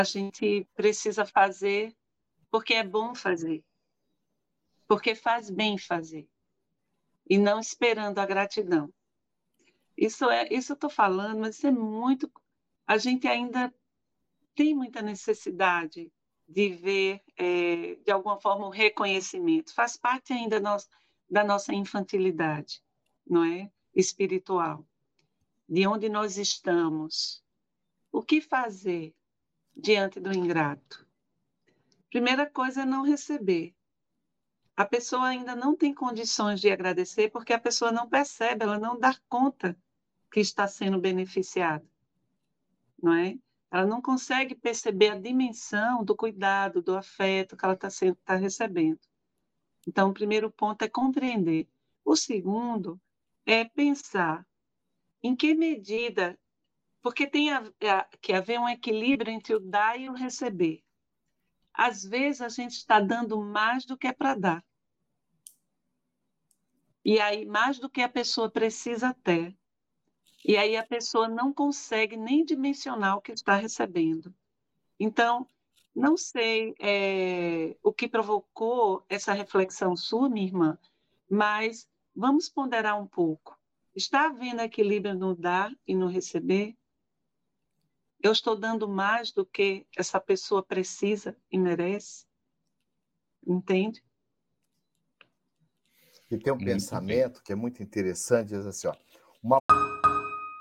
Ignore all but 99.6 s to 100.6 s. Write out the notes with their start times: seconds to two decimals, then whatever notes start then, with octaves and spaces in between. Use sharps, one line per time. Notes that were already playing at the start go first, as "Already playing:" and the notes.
99.69 D#6
100.04 D#6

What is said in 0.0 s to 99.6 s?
gente precisa fazer porque é bom fazer, porque faz bem fazer, e não esperando a gratidão. Isso é, isso eu estou falando, mas isso é muito. A gente ainda tem muita necessidade de ver, é, de alguma forma, o reconhecimento. Faz parte ainda nós, da nossa infantilidade, não é? Espiritual. De onde nós estamos. O que fazer diante do ingrato? Primeira coisa é não receber. A pessoa ainda não tem condições de agradecer porque a pessoa não percebe, ela não dá conta que está sendo beneficiada, não é? Ela não consegue perceber a dimensão do cuidado, do afeto que ela está tá recebendo. Então, o primeiro ponto é compreender. O segundo é pensar em que medida, porque tem a, a, que haver um equilíbrio entre o dar e o receber. Às vezes a gente está dando mais do que é para dar. E aí, mais do que a pessoa precisa ter. E aí a pessoa não consegue nem dimensionar o que está recebendo. Então, não sei é, o que provocou essa reflexão sua, minha irmã, mas vamos ponderar um pouco. Está havendo equilíbrio no dar e no receber? Eu estou dando mais do que essa pessoa precisa e merece? Entende? E tem um muito pensamento bem. que é muito interessante, diz assim, ó, uma